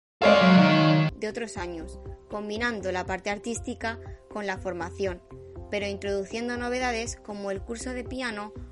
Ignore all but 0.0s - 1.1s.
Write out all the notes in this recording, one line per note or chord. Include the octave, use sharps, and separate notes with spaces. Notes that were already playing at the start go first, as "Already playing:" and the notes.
G#3 A4 C#5 D5 F5
F#3
D#3